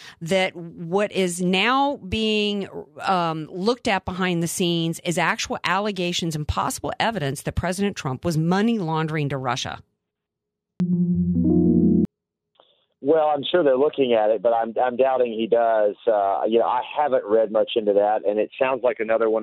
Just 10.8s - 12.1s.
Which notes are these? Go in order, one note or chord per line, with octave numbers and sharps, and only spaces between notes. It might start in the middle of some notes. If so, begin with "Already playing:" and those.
Already playing: F3 F#3
F3
F2
F2 B3
D#4
F4
F3
A#3
F3 G#3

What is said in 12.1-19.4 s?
Well, I'm sure they're looking at it, but I'm I'm doubting he does. Uh, you know, I haven't read much into that, and it sounds like another one